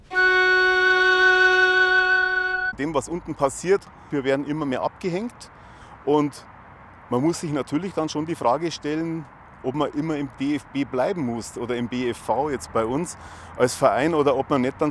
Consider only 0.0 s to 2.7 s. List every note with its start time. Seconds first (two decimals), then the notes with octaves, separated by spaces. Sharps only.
0.15 F#4 F#6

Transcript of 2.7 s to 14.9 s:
dem, was unten passiert. Wir werden immer mehr abgehängt und man muss sich natürlich dann schon die Frage stellen, ob man immer im DFB bleiben muss oder im BFV jetzt bei uns als Verein oder ob man nicht dann